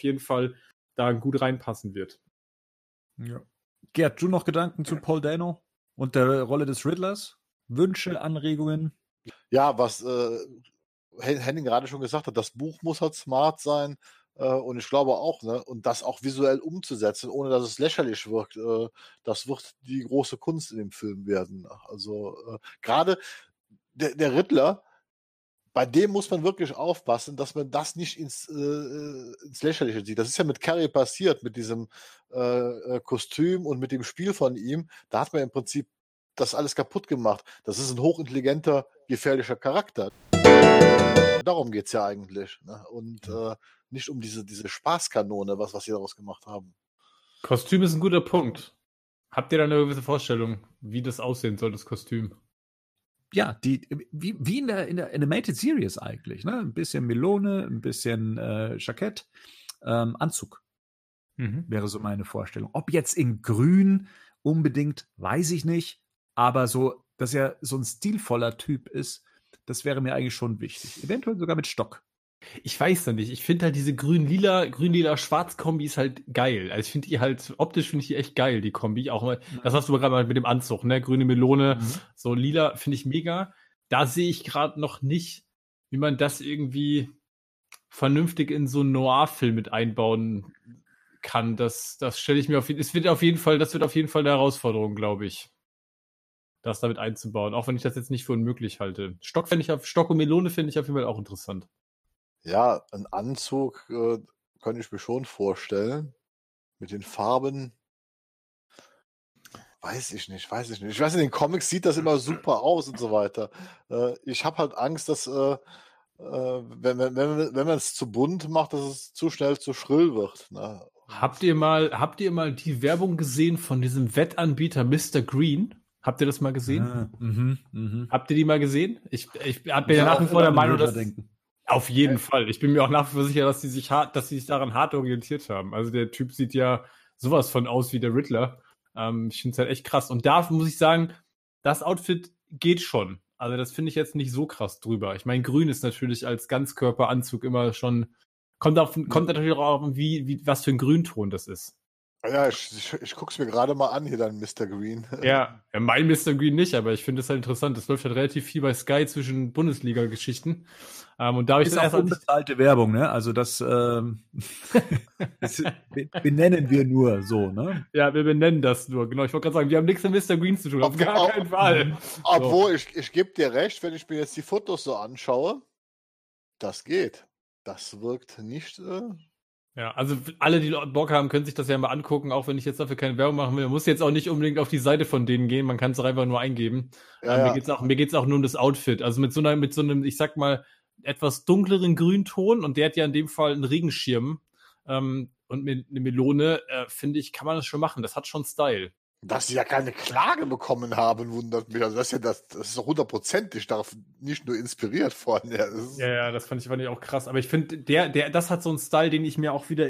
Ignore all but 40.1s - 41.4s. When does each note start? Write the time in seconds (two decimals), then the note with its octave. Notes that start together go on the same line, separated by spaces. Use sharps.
40.33 E5
40.44 B2 A3 D4 F#4 A4 B4 D5
40.62 C#5 E5
40.81 B4 D5
40.98 B4 D5
41.16 B4 D5